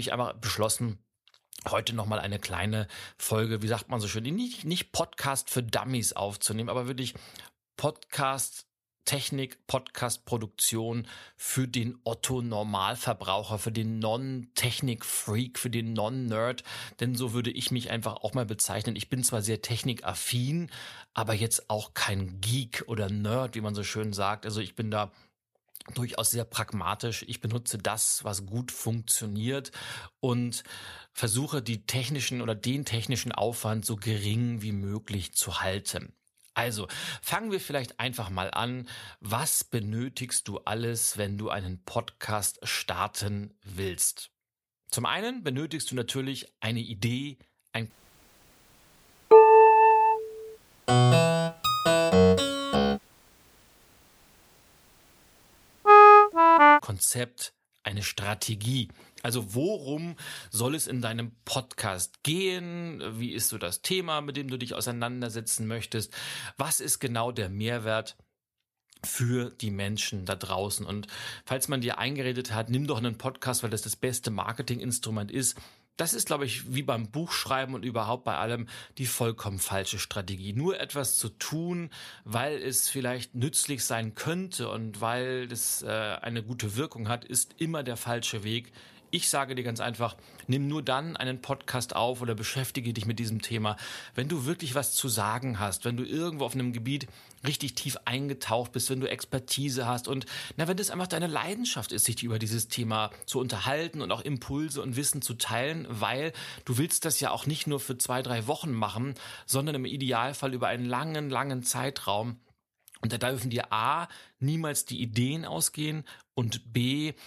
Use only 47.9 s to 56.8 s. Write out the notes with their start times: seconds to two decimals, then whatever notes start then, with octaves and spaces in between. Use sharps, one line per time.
49.31 A4 A5
50.88 B2
51.12 E3
51.65 D#6
51.86 E3
52.12 F#2
52.38 C#4
52.73 C#2
55.88 G#4
56.36 E4
56.59 D4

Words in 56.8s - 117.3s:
Konzept, eine Strategie. Also worum soll es in deinem Podcast gehen? Wie ist so das Thema, mit dem du dich auseinandersetzen möchtest? Was ist genau der Mehrwert? Für die Menschen da draußen. Und falls man dir eingeredet hat, nimm doch einen Podcast, weil das das beste Marketinginstrument ist. Das ist, glaube ich, wie beim Buchschreiben und überhaupt bei allem die vollkommen falsche Strategie. Nur etwas zu tun, weil es vielleicht nützlich sein könnte und weil es äh, eine gute Wirkung hat, ist immer der falsche Weg Ich sage dir ganz einfach, nimm nur dann einen Podcast auf oder beschäftige dich mit diesem Thema, wenn du wirklich was zu sagen hast, wenn du irgendwo auf einem Gebiet richtig tief eingetaucht bist, wenn du Expertise hast und na, wenn das einfach deine Leidenschaft ist, sich über dieses Thema zu unterhalten und auch Impulse und Wissen zu teilen, weil du willst das ja auch nicht nur für zwei, drei Wochen machen, sondern im Idealfall über einen langen, langen Zeitraum. Und da dürfen dir A, niemals die Ideen ausgehen und B,